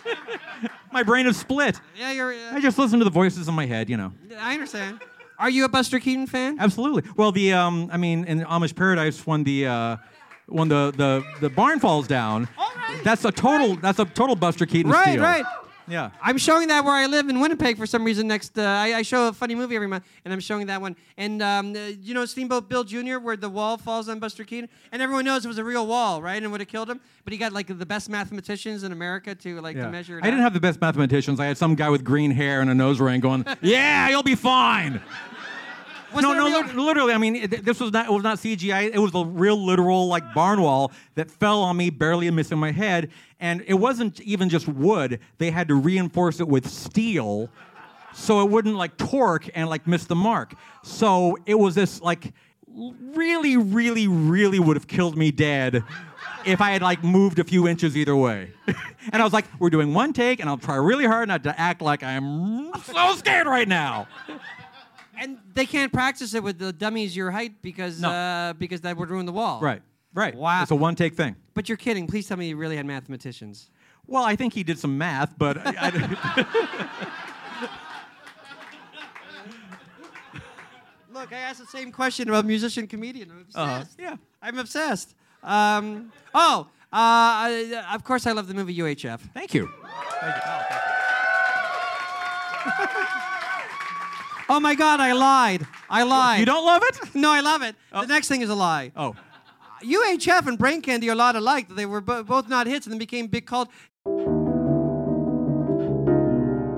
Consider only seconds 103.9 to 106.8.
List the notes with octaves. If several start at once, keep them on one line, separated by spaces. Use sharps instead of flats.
G3 E4
D#2 D#4
B3 E4
D3 E4
G3 E4
D#2 D#4
B3 D#4
D3 D#4
D#4
G3 E4
C#2
C#2 D#4 F4
B2
G3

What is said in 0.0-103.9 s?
My brain is split. yeah, you're. I Uh, just listen to the voices in my head. You know. I understand. Are you a Buster Keaton fan? Absolutely. Well, the um, I mean, in Amish Paradise, when the uh, when the the the barn falls down, that's a total that's a total Buster Keaton Right, steal. right. Yeah. I'm showing that where I live in Winnipeg for some reason. Next, uh, I, I show a funny movie every month, and I'm showing that one. And um, uh, you know Steamboat Bill Jr., where the wall falls on Buster Keaton, and everyone knows it was a real wall, right? And would have killed him. But he got like the best mathematicians in America to like Yeah. to measure it. I didn't have the best mathematicians. I had some guy with green hair and a nose ring going, "Yeah, you'll be fine." Was no, no, real- literally. I mean, it, this was not. It was not CGI. It was a real, literal, like barn wall that fell on me, barely missing my head. And it wasn't even just wood. They had to reinforce it with steel, so it wouldn't like torque and like miss the mark. So it was this like really, really, really would have killed me dead if I had like moved a few inches either way. and I was like, we're doing one take, and I'll try really hard not to act like I'm so scared right now. And they can't practice it with the dummies your height because No. uh, because that would ruin the wall. Right, right. Wow. It's a one take thing. But you're kidding. Please tell me you really had mathematicians. Well, I think he did some math, but I, I- Look, I asked the same question about musician comedian. I'm obsessed. Uh-huh. Yeah. I'm obsessed. Um, oh, uh, I, of course I love the movie UHF. thank you. Oh my God, I lied. I lied. You don't love it? No, I love it. The next thing is a lie. Oh, UHF and Brain Candy are a lot alike. They were bo- both not hits and then became big cult.